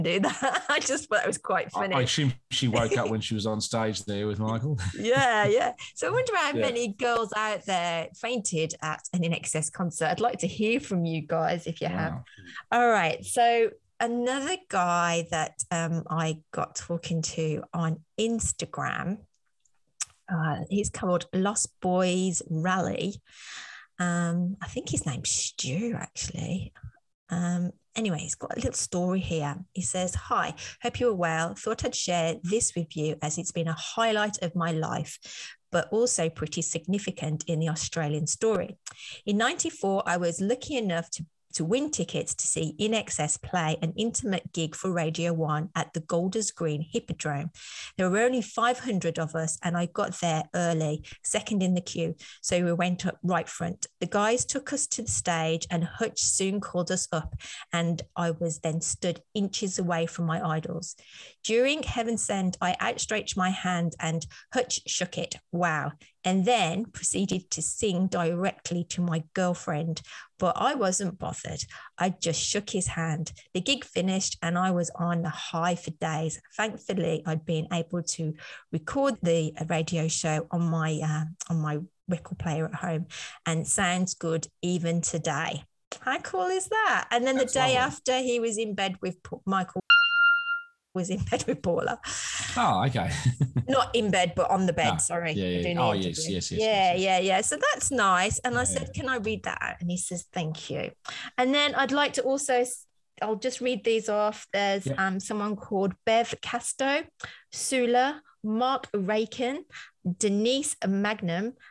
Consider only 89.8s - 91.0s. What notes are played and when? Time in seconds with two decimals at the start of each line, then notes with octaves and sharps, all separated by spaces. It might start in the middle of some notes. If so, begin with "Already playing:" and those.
89.90 F6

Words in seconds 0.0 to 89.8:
do that. I just thought it was quite funny. I assume she woke up when she was on stage there with Michael. yeah, yeah. So I wonder how Yeah. many girls out there fainted at an INXS concert. I'd like to hear from you guys if you have. All right. So another guy that um, I got talking to on Instagram, uh, he's called Lost Boys Rally. Um, I think his name's Stu, actually. Um, anyway, he's got a little story here. He says, Hi, hope you're well. Thought I'd share this with you as it's been a highlight of my life, but also pretty significant in the Australian story. In 94, I was lucky enough to to win tickets to see INXS play an intimate gig for Radio 1 at the Golders Green Hippodrome. There were only 500 of us, and I got there early, second in the queue. So we went up right front. The guys took us to the stage, and Hutch soon called us up, and I was then stood inches away from my idols. During Heaven Sent, I outstretched my hand, and Hutch shook it. Wow. And then proceeded to sing directly to my girlfriend. But I wasn't bothered. I just shook his hand. The gig finished and I was on the high for days. Thankfully, I'd been able to record the radio show on my uh, on my record player at home, and sounds good even today. How cool is that? And then That's the day lovely. after, he was in bed with Michael